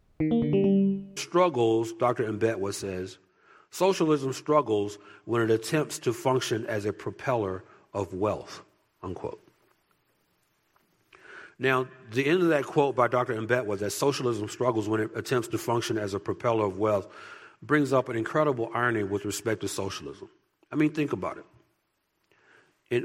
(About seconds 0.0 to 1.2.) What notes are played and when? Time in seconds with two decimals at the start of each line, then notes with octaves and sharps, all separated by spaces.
0.20 D#3
0.31 A#3
0.42 D3
0.53 G3
0.64 G3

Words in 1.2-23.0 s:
struggles, Dr. Mbetwa says, socialism struggles when it attempts to function as a propeller of wealth, unquote. Now, the end of that quote by Dr. Mbetwa was that socialism struggles when it attempts to function as a propeller of wealth, brings up an incredible irony with respect to socialism. I mean, think about it. In